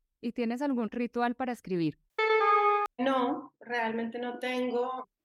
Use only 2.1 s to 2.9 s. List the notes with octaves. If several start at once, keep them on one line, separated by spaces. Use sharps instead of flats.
A4
A4
G#4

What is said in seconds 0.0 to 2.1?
¿Y tienes algún ritual para escribir?